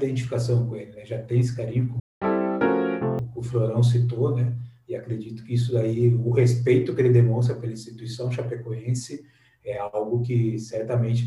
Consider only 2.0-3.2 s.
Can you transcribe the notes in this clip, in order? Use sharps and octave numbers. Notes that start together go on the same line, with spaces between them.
G3 C4 E4 A4
F3 A3 C#4 F#4 A#4
C3 F3 A3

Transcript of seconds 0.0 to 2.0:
identificação com ele. Né? Já tem esse carinho